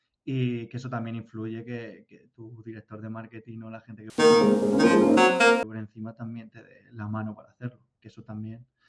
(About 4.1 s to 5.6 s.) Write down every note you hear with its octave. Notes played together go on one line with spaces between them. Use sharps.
D#3 A#3
A#3
G#3 C4
A#3
G#3 C4
A#3 C#4
D#3
F3 A#3
G#3 C4
A#3 C#4
C4 D#4
F#3
A#3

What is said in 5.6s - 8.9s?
por encima también te dé la mano para hacerlo, que eso también,